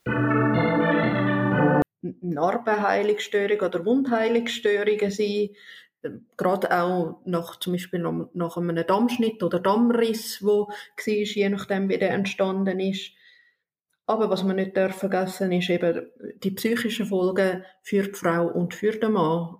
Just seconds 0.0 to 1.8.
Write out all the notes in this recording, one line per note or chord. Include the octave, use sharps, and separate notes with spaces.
B2 A3 D4 B4
A4
E3 A3 D4 F5
D5
E5
B2 G3 D4 F5
E5
D5
D3 F3 B3 D4 B4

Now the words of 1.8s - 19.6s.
Narbenheilungsstörung oder Wundheilungsstörungen sein. Gerade auch nach, zum Beispiel nach einem Dammschnitt oder Dammriss, wo war, je nachdem, wie der entstanden ist. Aber was man nicht darf vergessen ist eben die psychischen Folgen für die Frau und für den Mann.